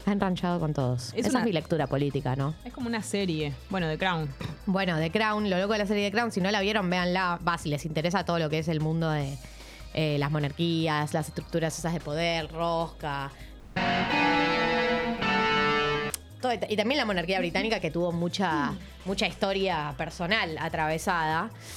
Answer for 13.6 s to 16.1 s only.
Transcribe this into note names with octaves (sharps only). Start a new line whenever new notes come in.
F#3 A#3
D4 B4 G#5
A#3
D3 G3 A4
G#3